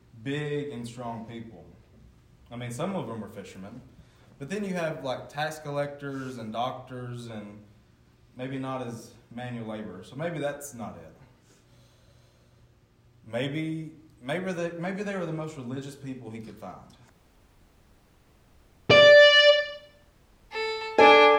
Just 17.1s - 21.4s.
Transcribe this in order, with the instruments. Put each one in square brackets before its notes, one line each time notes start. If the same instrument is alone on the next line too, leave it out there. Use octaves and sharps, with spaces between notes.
[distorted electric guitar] D5
[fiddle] A4
[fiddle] D4 [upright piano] A4 [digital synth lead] G#5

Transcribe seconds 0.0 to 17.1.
big and strong people. I mean, some of them were fishermen. But then you have like tax collectors and doctors and maybe not as manual labor. So maybe that's not it. Maybe maybe they maybe they were the most religious people he could find.